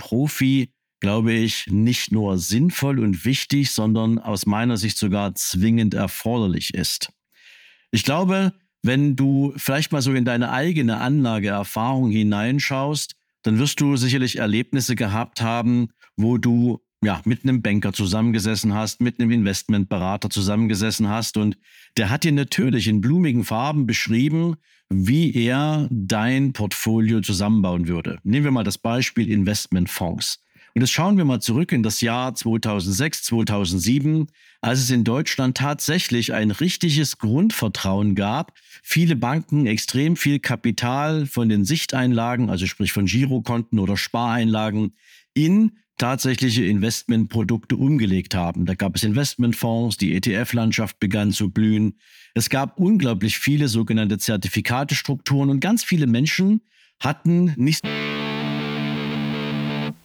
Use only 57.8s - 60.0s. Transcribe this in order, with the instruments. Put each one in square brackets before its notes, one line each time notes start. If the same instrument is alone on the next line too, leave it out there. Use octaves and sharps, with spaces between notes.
[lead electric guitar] D3 A3